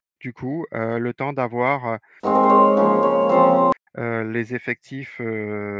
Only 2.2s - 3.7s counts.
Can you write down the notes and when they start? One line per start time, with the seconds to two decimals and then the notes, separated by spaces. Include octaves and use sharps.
2.23 G#2 D#3 G#3 C4
2.35 A#4
2.43 C5
2.50 C#5
2.77 C#3 F3 A#3
3.03 C#5
3.29 C#3 F3 C4 C5